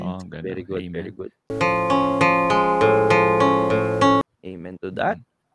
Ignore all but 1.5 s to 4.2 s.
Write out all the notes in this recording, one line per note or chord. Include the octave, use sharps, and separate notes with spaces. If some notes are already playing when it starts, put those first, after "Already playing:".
Already playing: A2 C#4
F3
C#4
F3
G#3
A2
F3
C#4
A2
C#4